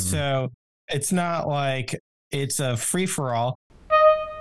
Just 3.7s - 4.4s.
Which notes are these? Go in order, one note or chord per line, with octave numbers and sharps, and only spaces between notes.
D#5